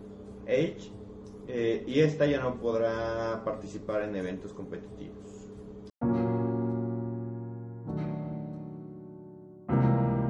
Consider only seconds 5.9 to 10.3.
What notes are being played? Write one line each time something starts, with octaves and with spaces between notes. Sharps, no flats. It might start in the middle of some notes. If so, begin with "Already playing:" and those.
A#2 F#3 A#3 C#4
D#3 F#3 A3 D4 F#4
C#2 C3 E3 G3 A#3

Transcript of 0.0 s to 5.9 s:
Age eh, y esta ya no podrá participar en eventos competitivos.